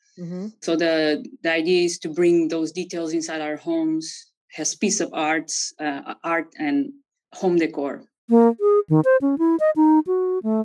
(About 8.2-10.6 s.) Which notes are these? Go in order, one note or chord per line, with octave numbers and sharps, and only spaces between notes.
A#3
G#4
D#3
C5
C#4
E4
D#5
D#4
F#4
A3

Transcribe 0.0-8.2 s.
Mm-hmm. So the the idea is to bring those details inside our homes as piece of arts, uh, art and home decor.